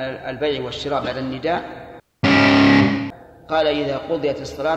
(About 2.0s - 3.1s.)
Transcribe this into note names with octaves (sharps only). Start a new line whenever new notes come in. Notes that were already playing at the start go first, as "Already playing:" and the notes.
G#2 C#4